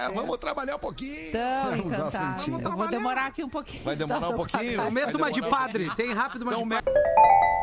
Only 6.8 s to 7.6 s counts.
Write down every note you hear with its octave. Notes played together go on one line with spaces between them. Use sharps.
C5
D5
E5
A5
F5
G5
F5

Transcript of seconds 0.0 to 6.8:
vocês. vamos trabalhar um pouquinho. Tão Vamos encantada. Eu vou demorar aqui um pouquinho. Vai demorar um pouquinho? Mete uma de padre. Tem rápido uma Então de mete